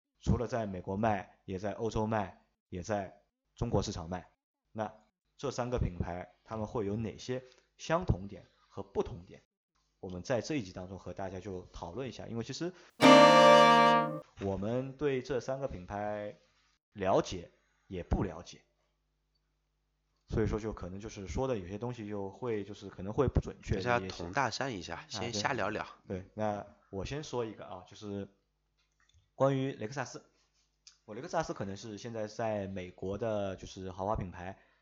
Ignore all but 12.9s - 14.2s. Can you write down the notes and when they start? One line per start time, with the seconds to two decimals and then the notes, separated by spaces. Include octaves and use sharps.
13.02 D#3 A#3 C4 D4 C5 D5